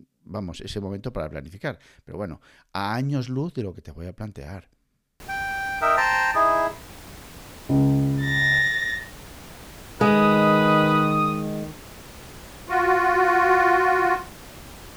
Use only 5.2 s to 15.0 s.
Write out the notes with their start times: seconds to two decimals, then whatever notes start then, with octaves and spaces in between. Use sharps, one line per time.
5.28 G5
5.82 D#4 A#4 E5 G5
5.97 C5 G5 A5 A#5
6.35 D#4 E4 G#4
7.69 C#2
8.23 A6 A#6
10.01 D#3 G#3 B4 D#6
12.69 F4 F#4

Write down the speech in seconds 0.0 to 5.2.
vamos, ese momento para planificar. Pero bueno, a años luz de lo que te voy a plantear.